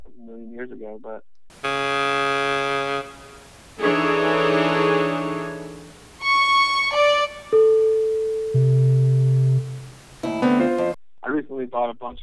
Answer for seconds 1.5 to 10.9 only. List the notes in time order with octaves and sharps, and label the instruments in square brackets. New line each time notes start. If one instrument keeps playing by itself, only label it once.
[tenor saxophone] C#3
[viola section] E3 D4 D#4 G#4 A4 C#5
[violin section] C#6
D5
[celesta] A4
[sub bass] C3
[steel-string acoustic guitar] D#2 A2 E4
[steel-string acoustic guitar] D3 A3 C4 [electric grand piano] B3
[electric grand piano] F4 C5
[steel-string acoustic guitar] F2